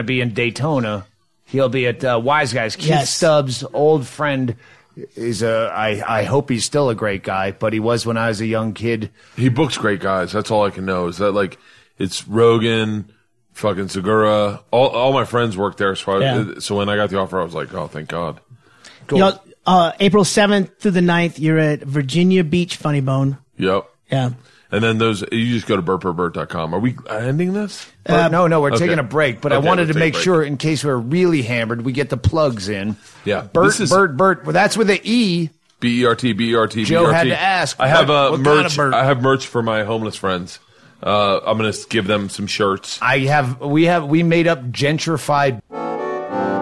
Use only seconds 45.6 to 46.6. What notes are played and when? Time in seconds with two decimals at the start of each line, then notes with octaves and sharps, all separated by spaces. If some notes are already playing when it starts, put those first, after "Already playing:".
45.72 E3 A#3 B3 C#4 A4
45.98 F#4 D5
46.29 G2 A#2 F3 G3 C4 D4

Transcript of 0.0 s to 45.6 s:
be in Daytona. He'll be at uh, Wise Guys. Keith Yes. Stubbs, old friend, is a. I I hope he's still a great guy, but he was when I was a young kid. He books great guys. That's all I can know. Is that like it's Rogan, fucking Segura. All all my friends work there. So I, Yeah. so when I got the offer, I was like, oh, thank God. you know, uh, April 7th through the 9th, you're at Virginia Beach Funny Bone. Yep. Yeah. And then those you just go to bertbertbert.com. Are we ending this? But no, no, we're okay. taking a break. But I wanted we'll to make sure, in case we're really hammered, we get the plugs in. Yeah, Bert, is- Bert, Bert. Well, that's with the E. B E R T B E R T. Joe had to ask, I have uh, what kind merch. of Bert? I have merch for my homeless friends. Uh, I'm gonna give them some shirts. I have we have we made up gentrified